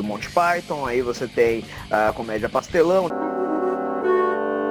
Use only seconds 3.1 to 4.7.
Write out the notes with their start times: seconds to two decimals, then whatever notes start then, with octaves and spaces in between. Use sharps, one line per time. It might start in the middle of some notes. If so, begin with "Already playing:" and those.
Already playing: G2 F#3 A3 C4
3.19 D#4
3.36 F#4
3.47 D#4
3.60 F#4
4.01 G2 D3 A3 D4 F#4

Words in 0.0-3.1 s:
Monty Python, aí você tem a comédia pastelão,